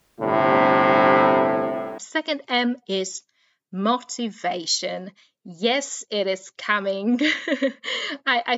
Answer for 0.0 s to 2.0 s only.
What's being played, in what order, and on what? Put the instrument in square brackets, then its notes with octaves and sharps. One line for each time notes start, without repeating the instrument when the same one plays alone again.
[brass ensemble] G1 A2 C3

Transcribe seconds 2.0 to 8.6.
second M is motivation. Yes, it is coming. I, I,